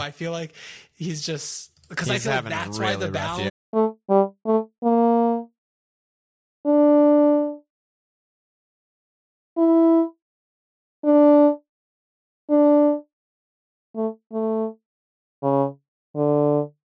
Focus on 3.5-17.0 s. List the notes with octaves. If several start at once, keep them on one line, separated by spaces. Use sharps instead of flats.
A3
G3
A3
A#3
D4
E4
D4
D4
A3
A3
C#3
D3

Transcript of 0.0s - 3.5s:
I feel like he's just because I feel like that's why the really rough year.